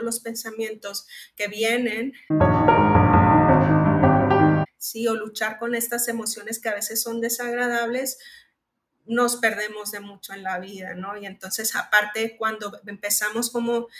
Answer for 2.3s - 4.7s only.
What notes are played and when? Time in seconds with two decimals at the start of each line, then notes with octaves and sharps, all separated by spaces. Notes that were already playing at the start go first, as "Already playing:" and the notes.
Already playing: D#3
2.40 A#1 C#5
2.59 D#3
2.68 A#4
2.76 G#2
2.95 A#1
3.13 A#1
3.31 D#3
3.49 G#1
3.67 D#3
3.85 G2
4.03 G#1 G4
4.21 G#1
4.30 G4
4.39 D#3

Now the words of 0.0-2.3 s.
los pensamientos que vienen,